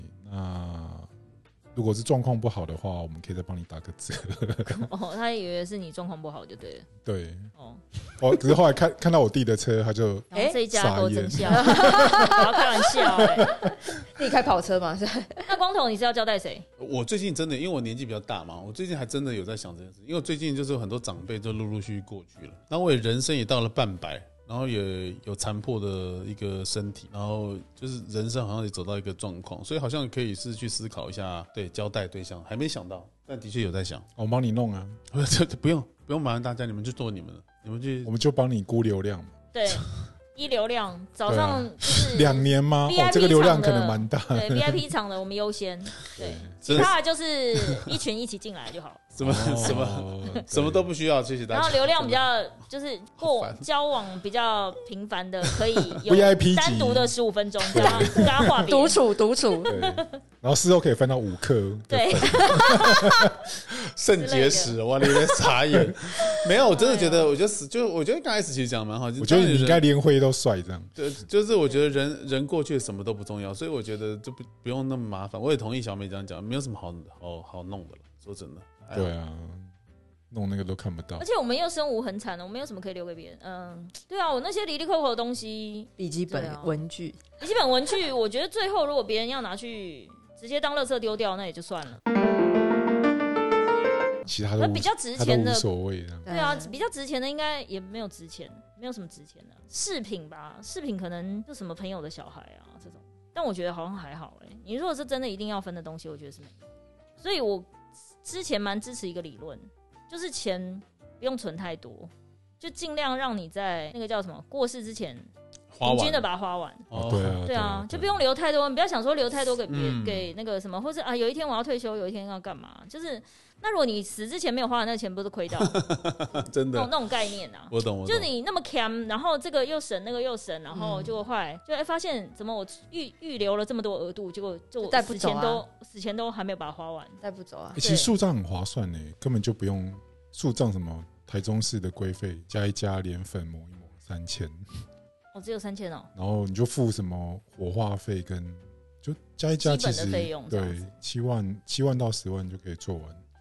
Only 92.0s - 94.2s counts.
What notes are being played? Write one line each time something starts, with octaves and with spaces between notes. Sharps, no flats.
A#3
G3
A3
F3
A3
A#3
A#3
D4
D4
A4
A4
A#4
C5
C5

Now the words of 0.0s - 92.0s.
那如果是状况不好的话，我们可以再帮你打个折。哦，他以为是你状况不好就对了。对，哦，哦，可是后来看看到我弟的车，他就然后这一家傻眼给我真笑， 我要开玩笑哎。你开跑车嘛？是那光头你是要交代谁？我最近真的，因为我年纪比较大嘛，我最近还真的有在想这件事，因为最近就是有很多长辈就陆陆续续过去了，那我也人生也到了半百，然后也有残破的一个身体，然后就是人生好像也走到一个状况，所以好像可以是去思考一下，对交代对象还没想到，但的确有在想，我帮你弄啊，不用不用麻烦大家，你们去做你们的，你们去我们就帮你估流量嘛。对，一流量早上就是两年吗？哦这个流量可能蛮大。对 VIP 场的我们优先，对， 其他的就是一群一起进来就好。什么 什么哦什么都不需要，谢谢大家。然后流量比较就是 过交往比较频繁的，可以 有 VIP 单独的十五分钟这样跟他话独处独处，然后事后可以分到五克。对，肾结石，哇，你在傻眼。没有，我真的觉得，我觉得死，就我觉得刚开始其实讲的蛮好。我觉得你应该连灰都帅这样。就就是我觉得人人过去什么都不重要，所以我觉得就不不用那么麻烦。我也同意小美这样讲，没有什么好好好弄的了。说真的，哎呀对啊，弄那个都看不到而。且我们又身无很惨了，我们有什么可以留给别人？嗯，对啊，我那些离离扣扣的东西，笔记本对啊文具，笔记本文具，我觉得最后如果别人要拿去直接当垃圾丢掉那也就算了。